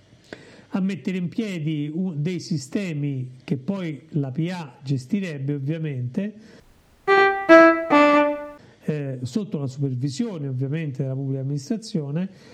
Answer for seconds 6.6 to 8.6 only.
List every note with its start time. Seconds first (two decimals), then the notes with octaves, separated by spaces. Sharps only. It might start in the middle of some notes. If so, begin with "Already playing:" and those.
7.08 G4
7.49 E4
7.91 D4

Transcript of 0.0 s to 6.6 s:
a mettere in piedi dei sistemi che poi la PA gestirebbe ovviamente,